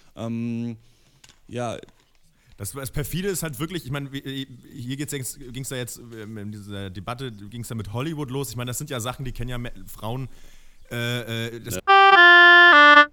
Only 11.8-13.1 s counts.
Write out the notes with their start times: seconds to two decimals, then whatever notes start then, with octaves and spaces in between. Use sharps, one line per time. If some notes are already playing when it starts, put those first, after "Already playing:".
11.88 G4
12.11 G4
12.16 F4
12.72 D4
12.95 D4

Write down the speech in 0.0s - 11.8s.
Ähm, ja, Das, das perfide ist halt wirklich, ich meine, hier ging es ja jetzt ähm, in dieser Debatte, ging es ja mit Hollywood los. Ich meine, das sind ja Sachen, die kennen ja Frauen. Äh, äh, das Ja.